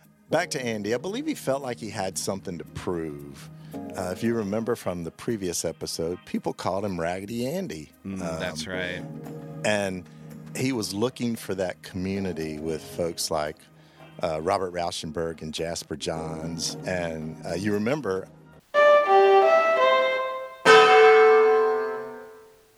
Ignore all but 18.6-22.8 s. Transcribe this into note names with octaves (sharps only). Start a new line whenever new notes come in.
D5
G4
E5
C5
C3 B3 A4